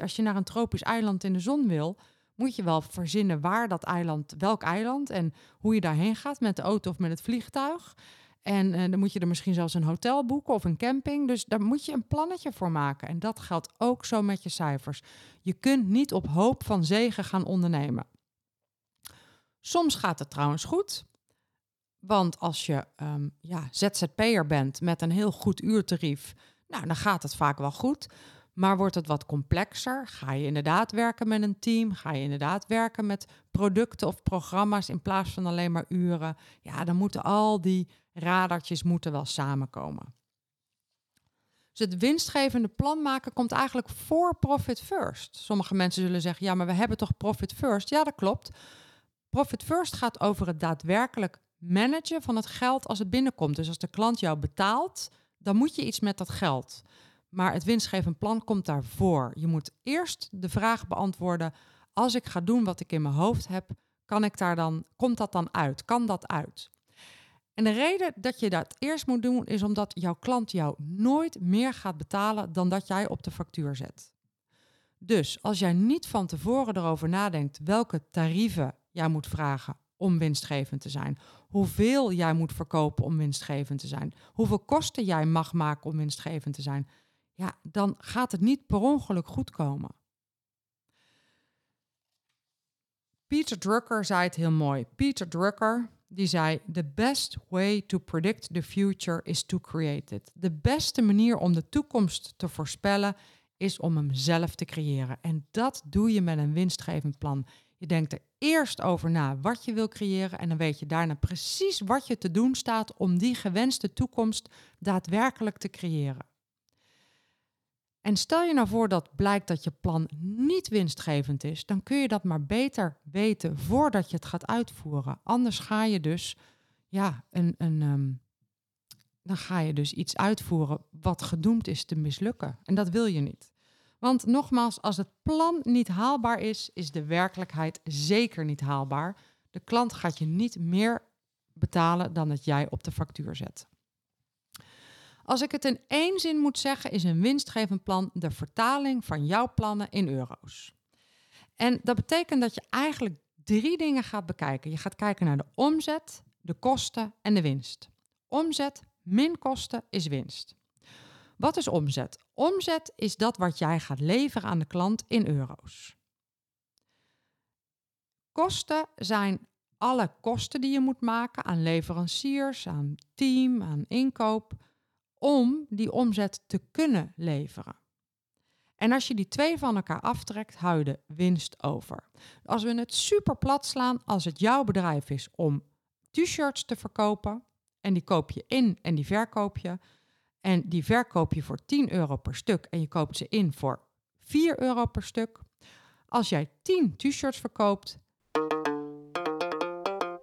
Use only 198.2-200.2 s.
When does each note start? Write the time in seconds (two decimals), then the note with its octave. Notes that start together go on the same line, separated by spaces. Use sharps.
198.35 D#3
198.51 D#3
198.65 D3
199.15 F3
199.26 D#3
199.41 F3
199.52 D#3
199.61 F3
199.86 G3
200.01 F3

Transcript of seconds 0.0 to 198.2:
Als je naar een tropisch eiland in de zon wil, moet je wel verzinnen waar dat eiland, welk eiland en hoe je daarheen gaat met de auto of met het vliegtuig. En uh, dan moet je er misschien zelfs een hotel boeken of een camping. Dus daar moet je een plannetje voor maken. En dat geldt ook zo met je cijfers. Je kunt niet op hoop van zegen gaan ondernemen. Soms gaat het trouwens goed. Want als je um, ja, ZZP'er bent met een heel goed uurtarief, nou, dan gaat het vaak wel goed. Maar wordt het wat complexer? Ga je inderdaad werken met een team? Ga je inderdaad werken met producten of programma's in plaats van alleen maar uren? Ja, dan moeten al die radartjes moeten wel samenkomen. Dus het winstgevende plan maken komt eigenlijk voor profit first. Sommige mensen zullen zeggen, ja, maar we hebben toch profit first? Ja, dat klopt. Profit first gaat over het daadwerkelijk managen van het geld als het binnenkomt. Dus als de klant jou betaalt, dan moet je iets met dat geld. Maar het winstgevend plan komt daarvoor. Je moet eerst de vraag beantwoorden: als ik ga doen wat ik in mijn hoofd heb, kan ik daar dan, komt dat dan uit? Kan dat uit? En de reden dat je dat eerst moet doen, is omdat jouw klant jou nooit meer gaat betalen dan dat jij op de factuur zet. Dus als jij niet van tevoren erover nadenkt welke tarieven jij moet vragen om winstgevend te zijn, hoeveel jij moet verkopen om winstgevend te zijn, hoeveel kosten jij mag maken om winstgevend te zijn, ja, dan gaat het niet per ongeluk goed komen. Peter Drucker zei het heel mooi. Peter Drucker die zei: The best way to predict the future is to create it. De beste manier om de toekomst te voorspellen is om hem zelf te creëren. En dat doe je met een winstgevend plan. Je denkt er eerst over na wat je wil creëren en dan weet je daarna precies wat je te doen staat om die gewenste toekomst daadwerkelijk te creëren. En stel je nou voor dat blijkt dat je plan niet winstgevend is, dan kun je dat maar beter weten voordat je het gaat uitvoeren. Anders ga je dus, ja, een, een, ehm, dan ga je dus iets uitvoeren wat gedoemd is te mislukken. En dat wil je niet. Want nogmaals, als het plan niet haalbaar is, is de werkelijkheid zeker niet haalbaar. De klant gaat je niet meer betalen dan dat jij op de factuur zet. Als ik het in één zin moet zeggen, is een winstgevend plan de vertaling van jouw plannen in euro's. En dat betekent dat je eigenlijk drie dingen gaat bekijken. Je gaat kijken naar de omzet, de kosten en de winst. Omzet min kosten is winst. Wat is omzet? Omzet is dat wat jij gaat leveren aan de klant in euro's. Kosten zijn alle kosten die je moet maken aan leveranciers, aan team, aan inkoop om die omzet te kunnen leveren. En als je die twee van elkaar aftrekt, hou je de winst over. Als we het super plat slaan, als het jouw bedrijf is om t-shirts te verkopen, en die koop je in en die verkoop je, en die verkoop je voor 10 euro per stuk en je koopt ze in voor 4 euro per stuk. Als jij 10 t-shirts verkoopt,